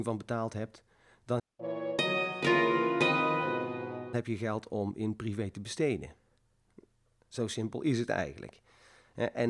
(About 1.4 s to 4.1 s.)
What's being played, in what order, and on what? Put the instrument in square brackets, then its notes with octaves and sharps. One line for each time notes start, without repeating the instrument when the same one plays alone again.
[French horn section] A#2 E3 C#5
[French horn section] F#3 [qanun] D#5
[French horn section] C#3 E3 A#3 [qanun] F4 A#4 B4
[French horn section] D#3 F3 C4 [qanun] B4 D#5
[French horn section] G#2 B2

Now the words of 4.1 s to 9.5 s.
heb je geld om in privé te besteden. Zo simpel is het eigenlijk. En